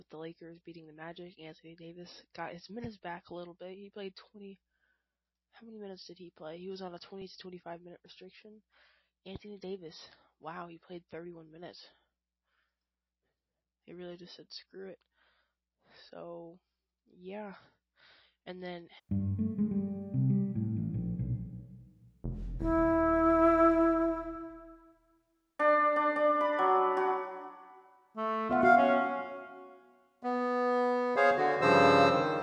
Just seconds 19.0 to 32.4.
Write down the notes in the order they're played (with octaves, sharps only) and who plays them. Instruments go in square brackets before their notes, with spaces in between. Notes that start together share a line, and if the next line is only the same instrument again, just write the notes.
[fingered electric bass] G2
A3
G#3
G3
C3
G3
A2
A1
A#1
B1
[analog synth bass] F1
[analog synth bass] D#1 [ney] E4
[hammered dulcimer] D4
D4
D4
B5
F#3
F#4
[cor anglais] A3
[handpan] B3 E5 F#5 [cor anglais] F4
[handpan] F#4 [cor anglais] F5
[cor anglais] C#4
[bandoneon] B3
G#4 C5 C#5 F5
D3 F#4
G2 C#3 F3 C5 E6
D#3